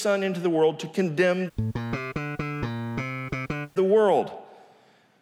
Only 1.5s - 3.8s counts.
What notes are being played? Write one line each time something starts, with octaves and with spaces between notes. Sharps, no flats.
A2
A#2
C3
D3
D3
A#2
C3
C3
D3